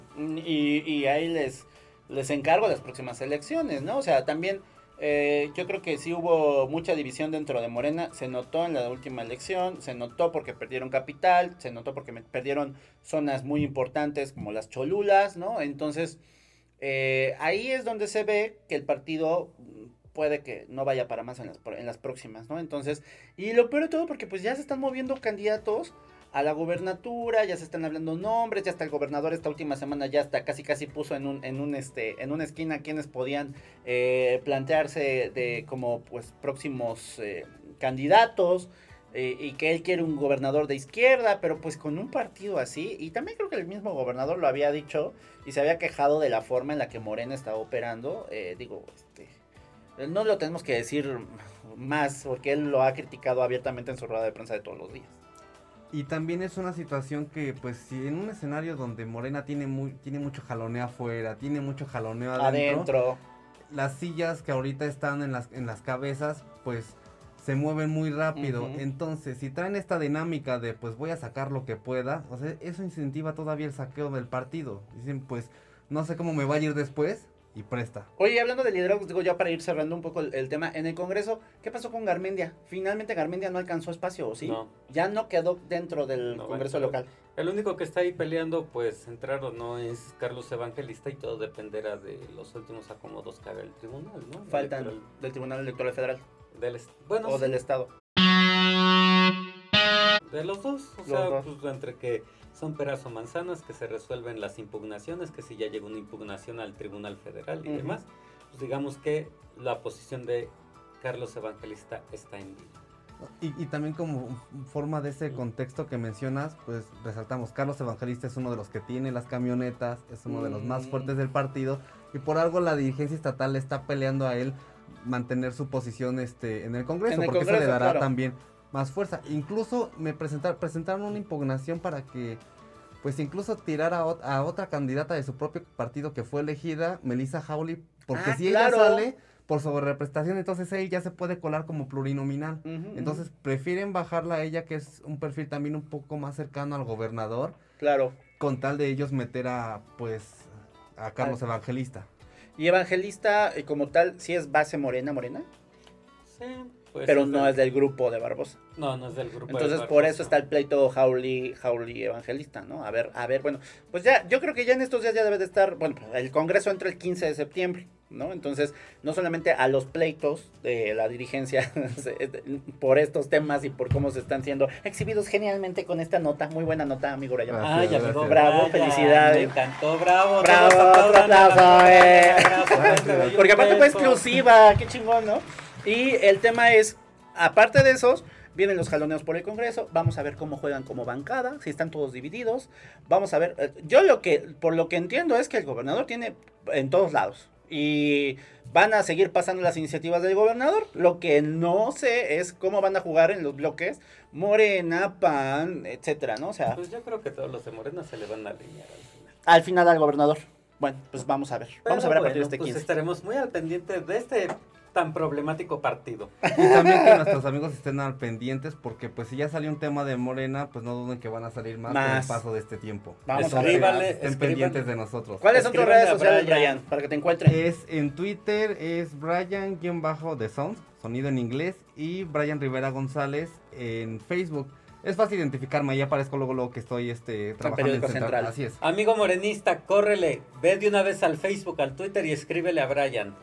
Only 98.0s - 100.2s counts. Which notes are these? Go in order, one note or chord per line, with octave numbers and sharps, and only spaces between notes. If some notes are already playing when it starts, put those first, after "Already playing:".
F#3
G#3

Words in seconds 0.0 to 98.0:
Y, y ahí les, les encargo las próximas elecciones, ¿no? O sea, también eh, yo creo que sí hubo mucha división dentro de Morena, se notó en la última elección, se notó porque perdieron capital, se notó porque perdieron zonas muy importantes como las Cholulas, ¿no? Entonces, eh, ahí es donde se ve que el partido mm, puede que no vaya para más en las, en las próximas, ¿no? Entonces, y lo peor de todo porque pues ya se están moviendo candidatos a la gubernatura, ya se están hablando nombres, ya hasta el gobernador esta última semana ya hasta casi casi puso en un, en un este, en una esquina quienes podían eh, plantearse de como pues próximos eh, candidatos. eh, y que él quiere un gobernador de izquierda, pero pues con un partido así, y también creo que el mismo gobernador lo había dicho y se había quejado de la forma en la que Morena estaba operando, eh, digo, este, no lo tenemos que decir más, porque él lo ha criticado abiertamente en su rueda de prensa de todos los días. Y también es una situación que, pues, si en un escenario donde Morena tiene muy, tiene mucho jaloneo afuera, tiene mucho jaloneo adentro, Adentro. las sillas que ahorita están en las, en las cabezas, pues, se mueven muy rápido. Entonces, si traen esta dinámica de, pues, voy a sacar lo que pueda, o sea, eso incentiva todavía el saqueo del partido. Dicen, pues, no sé cómo me va a ir después, y presta. Oye, hablando de liderazgo, digo ya para ir cerrando un poco el, el tema, en el Congreso, ¿qué pasó con Garmendia? Finalmente Garmendia no alcanzó espacio, ¿o sí? No. Ya no quedó dentro del No, Congreso bueno, local. El único que está ahí peleando, pues entrar o no, es Carlos Evangelista y todo dependerá de los últimos acomodos que haga el tribunal, ¿no? Faltan Electoral del Tribunal Electoral Federal Del, bueno, o sí, del Estado.